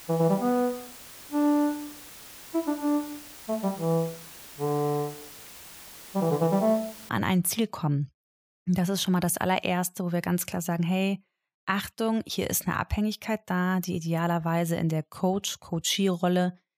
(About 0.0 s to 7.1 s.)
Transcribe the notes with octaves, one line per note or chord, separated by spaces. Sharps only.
E3
E3
G3
B3
D4
E4
D4
D4
A3
G3
E3
D3
G3
E3
D3
E3
G3
A3